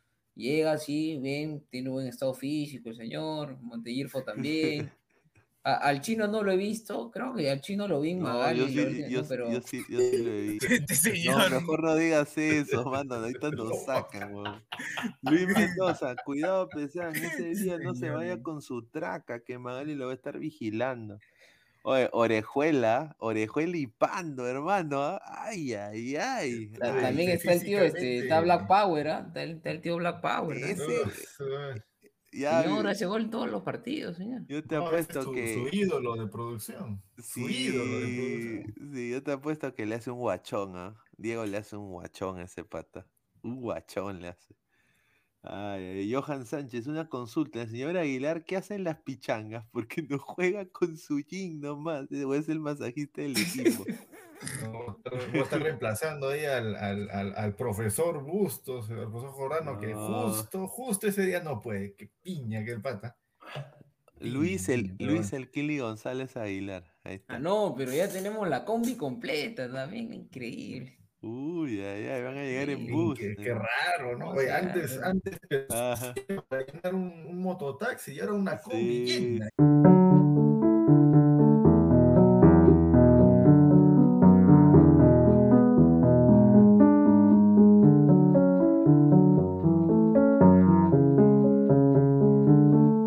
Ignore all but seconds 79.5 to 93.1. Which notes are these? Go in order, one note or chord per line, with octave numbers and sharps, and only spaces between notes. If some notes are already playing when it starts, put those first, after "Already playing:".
D3
F#3
D3
A3
E4
D3
D3
A3
E2
B2
F#3
E2
E2
B2
F#2
D3
F#3
B3
F#2
D3
E2
B2
G#3
B3
E2
B2
G#2
G#3
D4
G#2
G#2
G#3
D3
F#3
C#4
E4
D3
F#3
F#2
E3
A3
C#4
F#2
E3
C#3
G#3
C#4
C#3
C#3
G#3
D3
A3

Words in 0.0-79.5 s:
llega así, bien, tiene buen estado físico el señor, Montequirfo también. A- al chino no lo he visto, creo que al chino lo vi en No, Magali, yo la sí, última, yo, ¿no? pero yo sí, yo sí lo he visto. Este No, señor. mejor no digas eso, mano, ahorita nos sacan, weón. Luis Mendoza, cuidado, pesean, ese día no se vaya con su traca, que Magali lo va a estar vigilando. Oye, orejuela, orejuela y pando, hermano, ¿ah? ay, ay, ay. ta- Ay, también está el tío, este, está Black Power, ¿ah? Está, el, está el tío Black Power, ¿ah? Ese- Uf, ya, Señor, hace gol en todos los partidos, señor. yo te no, ese apuesto es su, que... su ídolo de producción. Su Sí, ídolo de producción. sí, yo te apuesto que le hace un guachón, ¿ah? Diego le hace un guachón a ese pata. Un guachón le hace. Ay, ay, Johan Sánchez, una consulta. La señora Aguilar, ¿qué hacen las pichangas? Porque no juega con su jean nomás. O es el masajista del equipo. No, estar reemplazando ahí al, al, al, al profesor Bustos, al profesor Jordano, que justo, justo ese día no puede. Qué piña que el pata. Luis el, Pero Luis el Kili González Aguilar. Ahí está. Ah, no, pero ya tenemos la combi completa también, increíble. Uy, ay, ay, van a llegar en bus. Qué, qué raro, ¿no? Oye, sea, antes, antes Ajá. para llenar un, un mototaxi y ahora una combi Sí, llena.